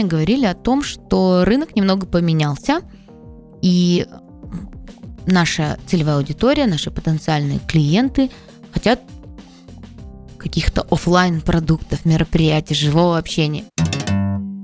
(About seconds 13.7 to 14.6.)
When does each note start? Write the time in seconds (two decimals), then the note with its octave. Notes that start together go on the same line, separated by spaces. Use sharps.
13.78 E2
13.85 G2
13.93 C#3
14.00 G#2
14.07 G2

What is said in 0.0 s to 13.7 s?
говорили о том, что рынок немного поменялся, и наша целевая аудитория, наши потенциальные клиенты хотят каких-то офлайн продуктов, мероприятий, живого общения.